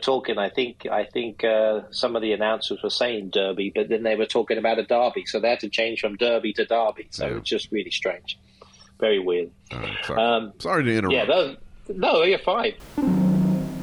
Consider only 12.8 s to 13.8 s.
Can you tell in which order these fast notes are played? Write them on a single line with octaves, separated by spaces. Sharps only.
D4 C4 F#3 D#3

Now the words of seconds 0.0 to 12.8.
talking. I think. I think uh, some of the announcers were saying Derby, but then they were talking about a Derby, so they had to change from Derby to Derby. So Yeah. it's just really strange, very weird. Right, sorry. Um, sorry to interrupt. yeah, those, no, you're fine.